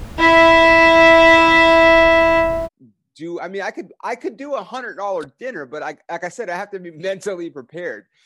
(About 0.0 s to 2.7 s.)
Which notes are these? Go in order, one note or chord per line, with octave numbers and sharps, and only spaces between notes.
E4 E5